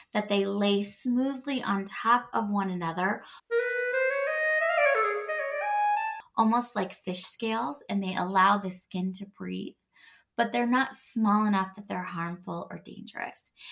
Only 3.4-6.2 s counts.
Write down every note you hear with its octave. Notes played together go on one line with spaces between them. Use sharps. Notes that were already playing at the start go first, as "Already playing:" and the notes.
A#4
B4
C5
C#5
D#5
E5
F5
D5
C#5
A4
G#4
D#5
C#5
D5
G#5
A5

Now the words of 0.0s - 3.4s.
that they lay smoothly on top of one another,